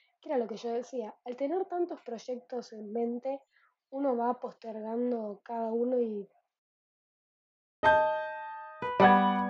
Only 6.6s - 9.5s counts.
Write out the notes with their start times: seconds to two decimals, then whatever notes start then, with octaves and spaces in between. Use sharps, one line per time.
7.83 D#5 A5 G6
8.82 B4
9.00 G3 B3 D5 F#5 G#6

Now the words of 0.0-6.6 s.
que era lo que yo decía, al tener tantos proyectos en mente, uno va postergando cada uno y